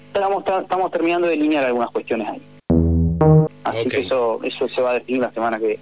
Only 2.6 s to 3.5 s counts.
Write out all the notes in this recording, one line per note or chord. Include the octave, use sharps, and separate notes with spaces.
E2
D#3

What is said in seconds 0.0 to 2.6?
estamos, estamos terminando de alinear algunas cuestiones ahí.